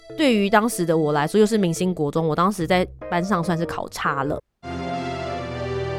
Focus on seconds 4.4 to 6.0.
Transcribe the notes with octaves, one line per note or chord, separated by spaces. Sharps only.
E2 C3 F3 F5
E5
E2 B2 D5
G4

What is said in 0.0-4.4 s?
对于当时的我来说，又是明星国中，我当时在班上算是考差了。